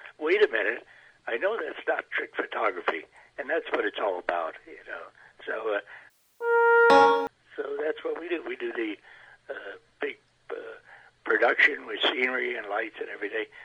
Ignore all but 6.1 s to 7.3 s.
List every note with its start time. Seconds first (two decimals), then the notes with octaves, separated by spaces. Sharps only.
6.43 A#4
6.90 C#4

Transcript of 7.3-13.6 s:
so that's what we do. We do the uh, big uh, production with scenery and lights and everything.